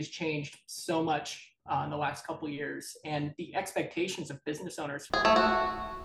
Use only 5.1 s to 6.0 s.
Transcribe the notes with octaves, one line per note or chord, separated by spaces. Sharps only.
G#4
A3
F#4